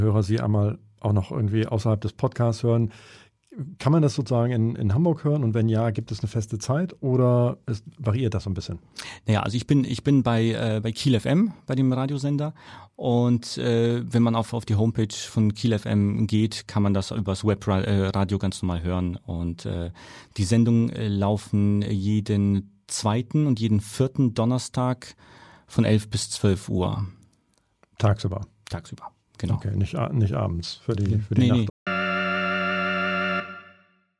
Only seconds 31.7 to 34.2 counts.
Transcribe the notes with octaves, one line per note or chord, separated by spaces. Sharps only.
F#2 F#3 D5 F5 E6 F6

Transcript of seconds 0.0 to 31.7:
Hörer Sie einmal auch noch irgendwie außerhalb des Podcasts hören. Kann man das sozusagen in, in Hamburg hören? Und wenn ja, gibt es eine feste Zeit oder ist, variiert das so ein bisschen? Naja, also ich bin, ich bin bei, äh, bei Kiel FM, bei dem Radiosender. Und äh, wenn man auf, auf die Homepage von Kiel FM geht, kann man das übers Webradio ganz normal hören. Und äh, die Sendungen äh, laufen jeden zweiten und jeden vierten Donnerstag von 11 bis 12 Uhr. Tagsüber. Tagsüber, genau. Okay, nicht, nicht abends für die, für die nee, Nacht.